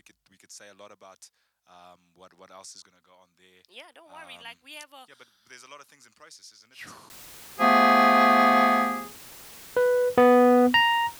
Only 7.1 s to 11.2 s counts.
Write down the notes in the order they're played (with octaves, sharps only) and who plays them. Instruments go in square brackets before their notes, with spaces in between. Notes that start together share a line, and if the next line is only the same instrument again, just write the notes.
[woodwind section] F3 A3 B3 G4 G#4
[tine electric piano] B4
B3
A#5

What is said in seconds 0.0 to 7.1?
could we could say a lot about um, what what else is gonna go on there. Yeah, don't worry. like Um, we have a Yeah, but there's a lot of things in process, isn't it?